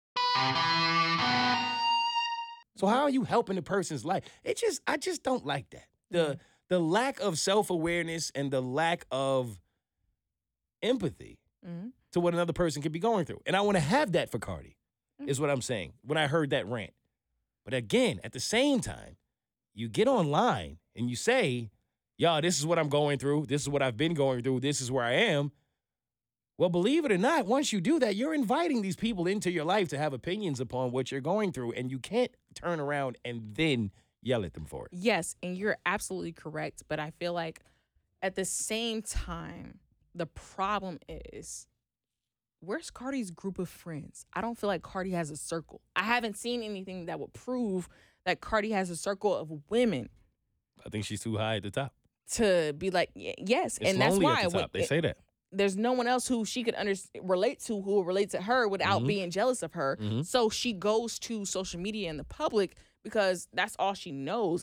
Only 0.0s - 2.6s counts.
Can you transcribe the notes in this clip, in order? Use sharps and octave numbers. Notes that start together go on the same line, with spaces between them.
B4
C3
E3
A2 B3
A#5